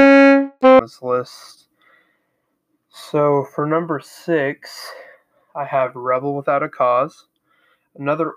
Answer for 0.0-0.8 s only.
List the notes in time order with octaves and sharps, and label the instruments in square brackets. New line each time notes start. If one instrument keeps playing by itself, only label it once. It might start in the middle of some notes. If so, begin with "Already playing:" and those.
Already playing: [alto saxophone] C#4
C4